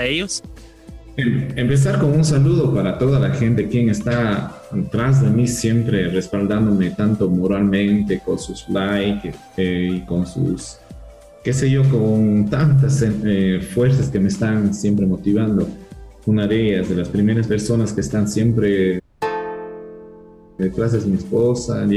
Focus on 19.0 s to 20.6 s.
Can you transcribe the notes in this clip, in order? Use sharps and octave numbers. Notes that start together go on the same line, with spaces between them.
F3 A3 D#4 A4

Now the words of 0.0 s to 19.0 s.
ellos? Em, empezar con un saludo para toda la gente quien está atrás de mí siempre respaldándome tanto moralmente con sus likes eh, y con sus, qué sé yo, con tantas eh, fuerzas que me están siempre motivando una de ellas, de las primeras personas que están siempre